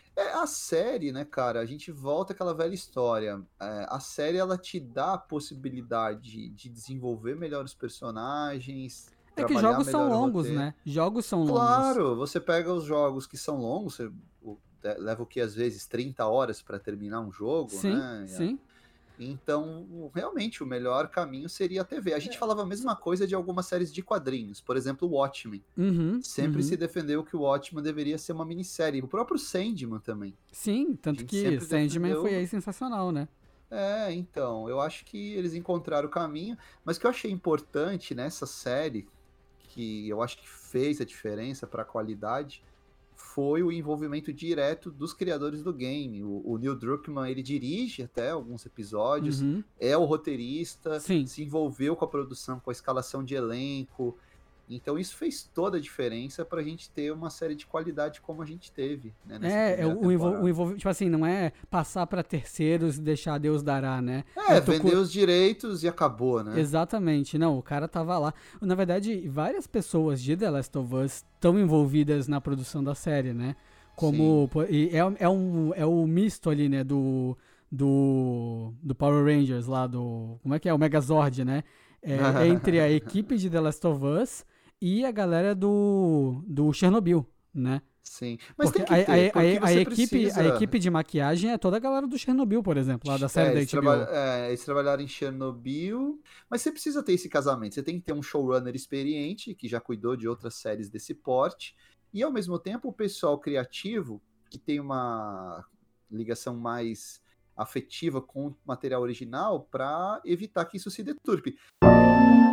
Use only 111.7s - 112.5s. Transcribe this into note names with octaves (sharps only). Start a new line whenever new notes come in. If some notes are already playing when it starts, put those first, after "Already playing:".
A#1 F2 A#3 C4 F#4 D5 D#5 A5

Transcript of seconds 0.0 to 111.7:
É, a série, né, cara? A gente volta àquela velha história. É, a série, ela te dá a possibilidade de desenvolver melhor os personagens. É que jogos são longos, né? Jogos são longos. Claro, você pega os jogos que são longos, você é, leva o que às vezes 30 horas pra terminar um jogo, Sim, né? sim. Então, realmente, o melhor caminho seria a TV. A É. gente falava a mesma coisa de algumas séries de quadrinhos. Por exemplo, o Watchmen. Uhum, Sempre uhum. se defendeu que o Watchmen deveria ser uma minissérie. O próprio Sandman também. Sim, tanto que Sandman defendeu- foi aí sensacional, né? É, então, eu acho que eles encontraram o caminho. Mas o que eu achei importante nessa série, que eu acho que fez a diferença para a qualidade, foi o envolvimento direto dos criadores do game. O, o Neil Druckmann, ele dirige até alguns episódios, Uhum. é o roteirista, Sim. se envolveu com a produção, com a escalação de elenco. Então isso fez toda a diferença pra gente ter uma série de qualidade como a gente teve, né? É, é o, envol- envolvimento, tipo assim, não é passar pra terceiros e deixar Deus dará, né? É, vender cu- os direitos e acabou, né? Exatamente, não, o cara tava lá. Na verdade, várias pessoas de The Last of Us estão envolvidas na produção da série, né? Como. e é, é, um, é o misto ali, né? Do, do. Do Power Rangers lá, do. Como é que é? O Megazord, né? É, entre a equipe de The Last of Us e a galera do. Do Chernobyl, né? Sim. Mas Porque tem que ter, a, a- a- a equipe, precisa... a equipe de maquiagem é toda a galera do Chernobyl, por exemplo, lá da série É, da HBO. trabalham, é, eles trabalharam em Chernobyl, mas você precisa ter esse casamento. Você tem que ter um showrunner experiente, que já cuidou de outras séries desse porte, e ao mesmo tempo o pessoal criativo, que tem uma ligação mais afetiva com o material original, para evitar que isso se deturpe.